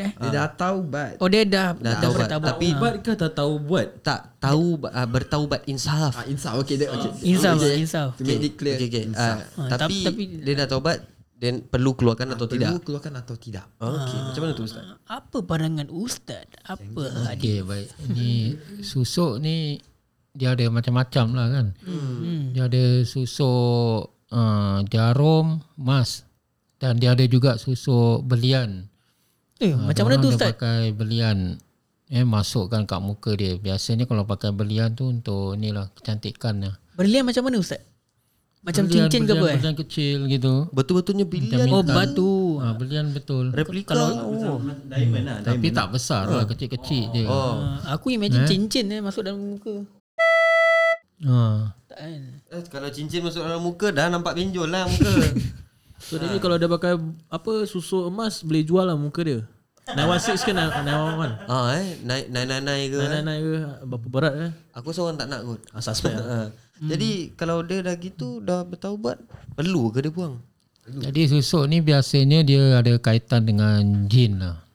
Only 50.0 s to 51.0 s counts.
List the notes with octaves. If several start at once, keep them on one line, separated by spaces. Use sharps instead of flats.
E5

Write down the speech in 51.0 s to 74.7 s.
Ha. Tak kan? Eh, kalau cincin masuk dalam muka dah nampak benjol lah muka. So dia kalau dia pakai apa susuk emas boleh jual lah muka dia. 916 ke 911? ah eh naik naik naik naik ke. Naik naik ke berapa berat eh? Aku seorang tak nak kot. Ah, suspect Ha. lah. Jadi kalau dia dah gitu dah bertaubat, perlu ke dia buang? Jadi susuk ni biasanya dia ada kaitan dengan jin lah.